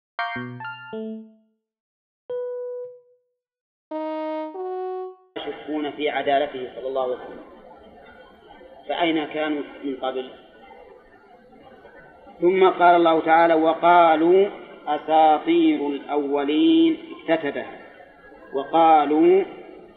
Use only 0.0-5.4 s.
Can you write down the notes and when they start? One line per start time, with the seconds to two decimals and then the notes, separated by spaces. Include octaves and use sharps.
0.19 F5 A#5 C#6 D6 G6 C7
0.36 B2
0.60 A5 F6
0.93 A3
2.30 B4
3.92 D#4
4.55 F#4